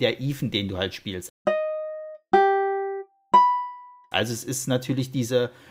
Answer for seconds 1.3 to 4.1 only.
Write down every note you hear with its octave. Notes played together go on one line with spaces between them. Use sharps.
D#5
G4
B5